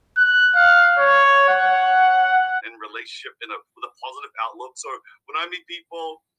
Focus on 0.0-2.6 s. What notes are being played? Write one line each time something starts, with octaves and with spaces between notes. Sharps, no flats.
F#6
F5
C#5
F#5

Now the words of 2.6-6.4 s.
and relationship in a with a positive outlook. So when I meet people